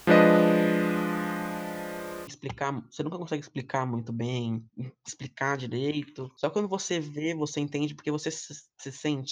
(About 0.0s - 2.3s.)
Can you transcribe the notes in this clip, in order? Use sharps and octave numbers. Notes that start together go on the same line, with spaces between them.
F3 G#3 D4 B4 D#5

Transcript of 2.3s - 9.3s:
explicar, você nunca consegue explicar muito bem, explicar direito. Só quando você vê, você entende porque você se, se sente,